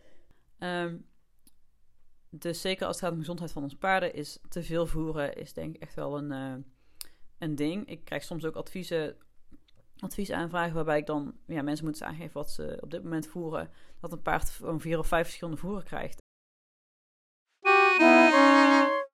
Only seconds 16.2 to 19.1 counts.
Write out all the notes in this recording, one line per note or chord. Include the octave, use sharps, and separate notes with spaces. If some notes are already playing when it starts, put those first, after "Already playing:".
F#4 G4 D#7
B3 D#4 E4
C#4 C#5 C6